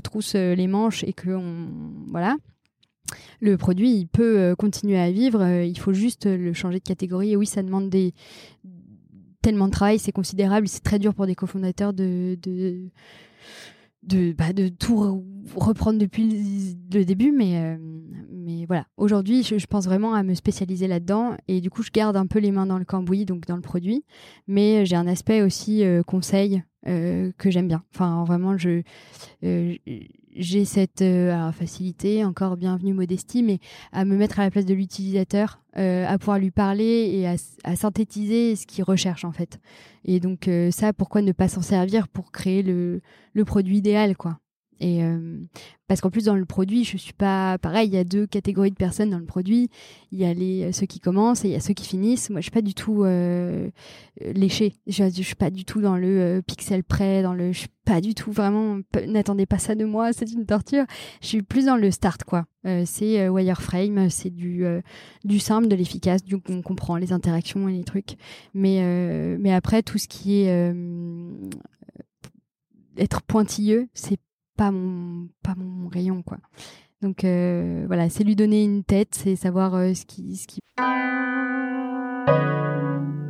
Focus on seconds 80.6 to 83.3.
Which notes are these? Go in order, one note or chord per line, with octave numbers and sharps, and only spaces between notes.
B3 C4 G5
D3 F3 B4 C#5 D#5
C#4